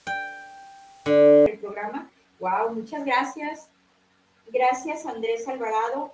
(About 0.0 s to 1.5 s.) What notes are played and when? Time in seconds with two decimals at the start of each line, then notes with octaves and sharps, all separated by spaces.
0.07 G5
1.06 D3